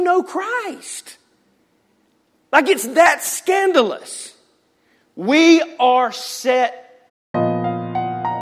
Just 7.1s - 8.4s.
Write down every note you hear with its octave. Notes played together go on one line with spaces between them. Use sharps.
A#2 F3 B3 D#5
F5
F#5
A#5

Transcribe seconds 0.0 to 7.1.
know Christ. Like it's that scandalous. We are set